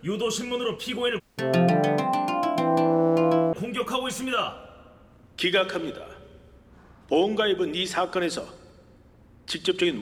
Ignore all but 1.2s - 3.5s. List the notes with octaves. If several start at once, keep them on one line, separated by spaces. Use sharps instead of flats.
C3 A3
F3
D3 G3
B3
C4
D4
F4
E4
E3 C4
D4
F4
E4